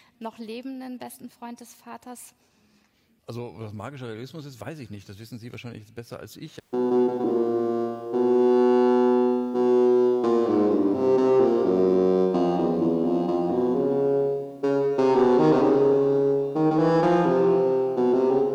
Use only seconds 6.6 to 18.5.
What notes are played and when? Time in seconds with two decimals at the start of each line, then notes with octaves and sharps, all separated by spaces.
6.73 B2
6.91 B2
7.08 B2
7.20 B2
7.25 A#2
8.14 B2
9.54 B2
10.23 A#2
10.47 G#2
10.71 G2
10.93 C3
11.18 C3
11.40 A#2
11.64 F#2
12.34 F2
12.58 E2
12.81 E2
13.04 F2
13.28 F2
13.51 B2
13.74 C#3
14.63 C#3
14.98 C3
15.15 B2
15.38 D#3
15.52 C3
15.62 C#3
16.55 D#3
16.71 D#3
16.79 E3
17.03 F3
17.26 C3
17.97 B2
18.14 C3
18.31 C#3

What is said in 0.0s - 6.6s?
noch lebenden besten Freund des Vaters Also was magischer Realismus ist, weiß ich nicht. Das wissen Sie wahrscheinlich besser als ich.